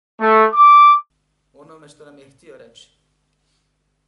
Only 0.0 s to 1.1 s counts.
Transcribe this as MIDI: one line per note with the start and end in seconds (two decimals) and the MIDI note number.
0.21 0.45 57
0.54 0.91 86